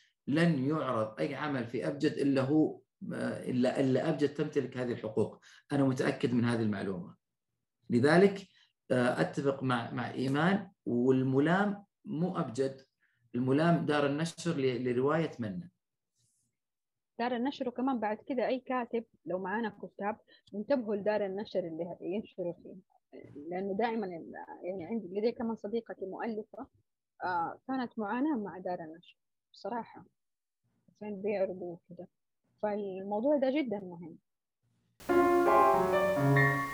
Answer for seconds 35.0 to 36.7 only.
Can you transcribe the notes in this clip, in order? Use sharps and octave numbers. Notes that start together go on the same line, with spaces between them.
C#4 F4
G4 C#5 E5 G#5 C6
F#3
D5
C#3
C#6 A6 A#6 C7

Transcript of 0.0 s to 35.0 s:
لن يعرض أي عمل في أبجد إلا هو إلا إلا أبجد تمتلك هذه الحقوق. أنا متأكد من هذه المعلومة. لذلك آه، أتفق مع مع إيمان والملام مو أبجد. الملام دار النشر لرواية منا دار النشر وكمان بعد كده أي كاتب لو معانا كتاب ينتبهوا لدار النشر اللي ينشروا فيه. لأنه دائما يعني عندي لدي كمان صديقتي مؤلفة آه كانت معاناة مع دار النشر بصراحة. عشان بيعرضوا كده فالموضوع ده جدا مهم.